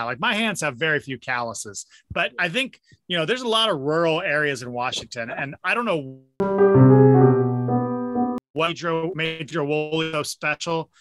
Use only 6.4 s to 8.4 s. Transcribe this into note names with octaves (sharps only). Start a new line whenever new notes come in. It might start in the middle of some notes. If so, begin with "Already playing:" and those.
Already playing: G3
G4
C3
G#4
F#4
B2 G4
B3
B3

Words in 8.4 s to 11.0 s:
what Major Major Woolley special.